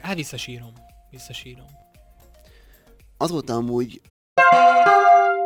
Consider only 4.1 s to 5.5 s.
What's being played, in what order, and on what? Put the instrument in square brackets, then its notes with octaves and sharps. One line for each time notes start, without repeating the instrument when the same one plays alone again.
[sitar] C5 [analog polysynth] F5
[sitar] B3
G4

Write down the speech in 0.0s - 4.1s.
hát visszasírom. Visszasírom. Azóta amúgy,